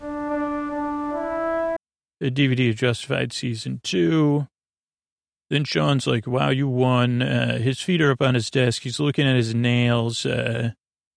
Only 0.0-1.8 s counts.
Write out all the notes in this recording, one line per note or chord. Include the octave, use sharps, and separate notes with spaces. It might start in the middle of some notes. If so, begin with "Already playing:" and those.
Already playing: D4
D4
D4
E4